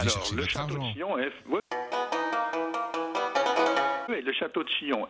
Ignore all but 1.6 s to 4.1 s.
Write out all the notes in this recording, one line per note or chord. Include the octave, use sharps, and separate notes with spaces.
B2
G#3 B3
E3 D#4
A#3
E3
A#3
E3
G3 B3
C#3 C#4
B3
E3 G#3 B3
C#4
C#3